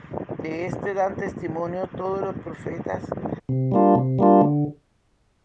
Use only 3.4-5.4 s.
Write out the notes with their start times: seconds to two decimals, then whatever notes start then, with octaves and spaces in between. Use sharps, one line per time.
3.49 C3
3.72 G3 A#3 D4 F4
3.95 C3
4.19 G3 A#3 D4 F4
4.41 D3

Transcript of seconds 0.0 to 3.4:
De este dan testimonio todos los profetas,